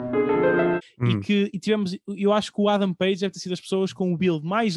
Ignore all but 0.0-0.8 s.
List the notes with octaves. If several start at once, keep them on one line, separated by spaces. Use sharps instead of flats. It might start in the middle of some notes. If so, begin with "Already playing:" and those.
Already playing: B2
D3 G#4
F3 A4
C5
F3
E5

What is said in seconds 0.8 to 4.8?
Hum. e que e tivemos. Eu acho que o Adam Page deve ter sido as pessoas com o build mais